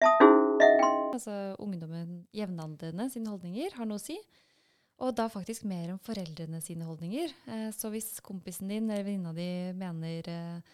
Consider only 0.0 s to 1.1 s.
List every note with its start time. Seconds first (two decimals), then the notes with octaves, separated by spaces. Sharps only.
0.02 E5 A5 D#6
0.20 C#4 D#4 E4 F#4 G#4 C5
0.60 D#5 E5 F#5
0.79 G5 C6